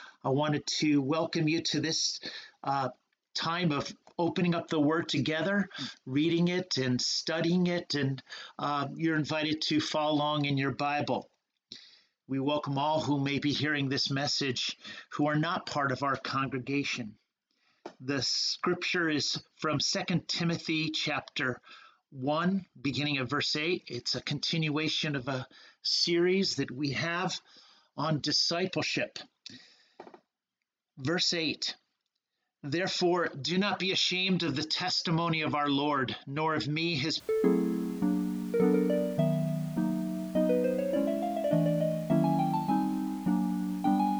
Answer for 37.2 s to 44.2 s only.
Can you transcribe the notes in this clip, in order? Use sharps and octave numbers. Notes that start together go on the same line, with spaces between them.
A4
F#3 A3 C4 E4 G#4
F#3 A#3 D4
A#4
F#3 B3 D4 A4
A#4
D5
D#3 F#3 B3 E5
F#3 A#3 D#4
F#3 B3 D#4 D#5
B4
C5
C#5
G#3 C#4 E4 D5
E5
F5
E5
D5
E3 A3 D4 D#5
D5
D#5
D#3 F#3 A#3 C#4 E4 E5
G#5
G5
A5
G3 C4 D#4 G#5
F#3 A#3 D4
G3 B3 D4 G5
G#5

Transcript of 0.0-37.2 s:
I wanted to welcome you to this uh, time of opening up the Word together, reading it and studying it. And uh, you're invited to follow along in your Bible. We welcome all who may be hearing this message who are not part of our congregation. The scripture is from 2 Timothy chapter 1, beginning of verse 8. It's a continuation of a series that we have on discipleship. Verse 8 Therefore, do not be ashamed of the testimony of our Lord, nor of me, his